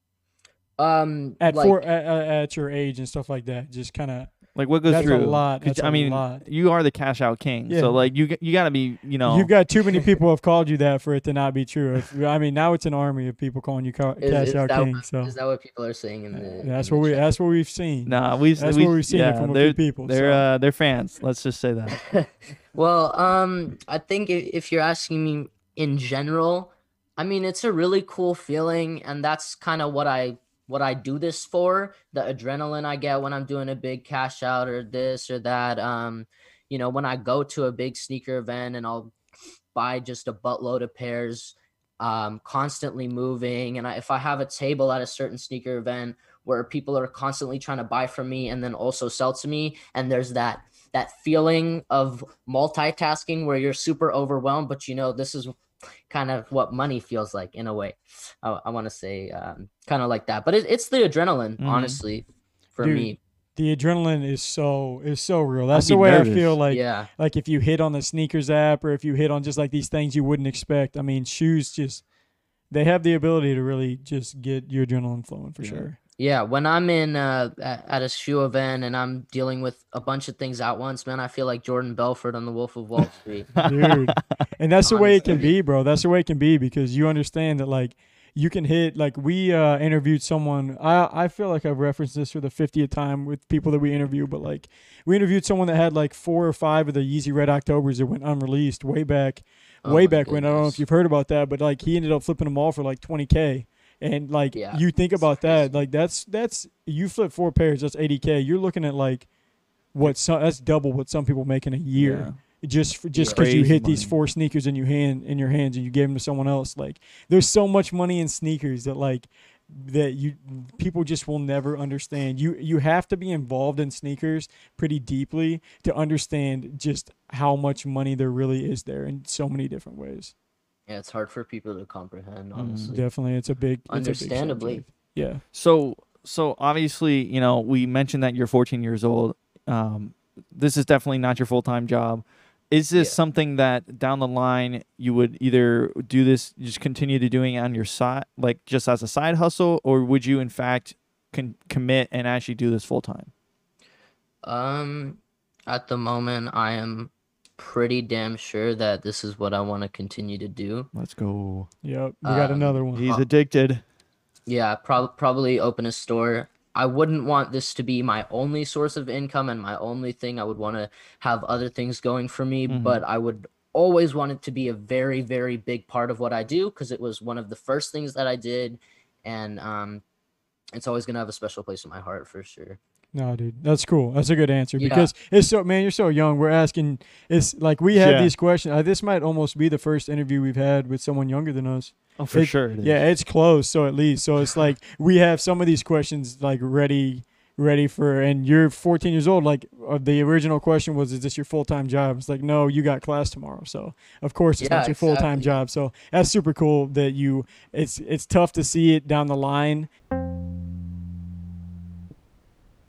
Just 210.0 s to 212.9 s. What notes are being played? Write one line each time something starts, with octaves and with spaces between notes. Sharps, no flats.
F2 C4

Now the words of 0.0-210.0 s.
Um, at like, four at, at at your age and stuff like that. Just kind of Like what goes that's through? a lot. 'Cause, That's I a mean, lot. you are the cash out king, Yeah. so like you g- you got to be, you know, You've got too many people have called you that for it to not be true. If, I mean, now it's an army of people calling you ca- is, cash is out that, king. what- So is that what people are saying in the? that's in what the we chat? that's what we've seen. nah, we That's we, what we've seen yeah, from a they're, few people. They're so. uh, they're fans. Let's just say that. Well, um, I think i- if you're asking me in general, I mean, it's a really cool feeling, and that's kind of what I what I do this for. The adrenaline I get when I'm doing a big cash out or this or that. Um, you know, when I go to a big sneaker event and I'll buy just a buttload of pairs, um, constantly moving, and I, if I have a table at a certain sneaker event where people are constantly trying to buy from me and then also sell to me, and there's that that feeling of multitasking where you're super overwhelmed, but you know, this is kind of what money feels like in a way. I, I want to say um, kind of like that, but it, it's the adrenaline, Mhm. honestly, for Dude, me. the adrenaline is so is so real. That's the way nervous. I feel like yeah, like if you hit on the sneakers app or if you hit on just like these things you wouldn't expect. I mean, shoes just they have the ability to really just get your adrenaline flowing for Yeah. sure. Yeah. When I'm in uh, at, a shoe event and I'm dealing with a bunch of things at once, man, I feel like Jordan Belfort on The Wolf of Wall Street. Dude. And that's the way it can be, bro. That's the way it can be because you understand that like you can hit like we uh interviewed someone I I feel like I've referenced this for the 50th time with people that we interview, but like we interviewed someone that had like four or five of the Yeezy Red Octobers that went unreleased way back Oh way back when. I don't know if you've heard about that, but like he ended up flipping them all for like 20k. And like Yeah, you think it's about that, like that's that's you flip four pairs, that's 80k. You're looking at like what some that's double what some people make in a year just for, just because you Crazy hit these four sneakers in your hand in your hands and you gave them to someone else like there's so much money in sneakers that like that you people just will never understand. You you have to be involved in sneakers pretty deeply to understand just how much money there really is there in so many different ways. Yeah, it's hard for people to comprehend. Mm, honestly, mm, definitely, it's a big, understandably. A big yeah. So so obviously, you know, we mentioned that you're 14 years old. Um, this is definitely not your full time job. Is this yeah. something that down the line you would either do this, just continue to doing it on your side, like just as a side hustle, or would you in fact con- commit and actually do this full time? Um, at the moment, I am pretty damn sure that this is what I want to continue to do. Let's go. Yep, we got um, another one. He's addicted. Yeah, pro- probably open a store. I wouldn't want this to be my only source of income and my only thing. I would want to have other things going for me, mm-hmm. but I would always want it to be a very, very big part of what I do because it was one of the first things that I did. And um, it's always going to have a special place in my heart for sure. No, dude, that's cool. That's a good answer yeah. because it's so man, you're so young. We're asking, it's like we have yeah. these questions. Uh, this might almost be the first interview we've had with someone younger than us. Oh, for it, sure. It yeah, it's close. So at least, so it's like we have some of these questions like ready ready for and you're 14 years old like uh, the original question was is this your full-time job? It's like no you got class tomorrow. So of course it's yeah, not your exactly. full-time job. So that's super cool that you it's it's tough to see it down the line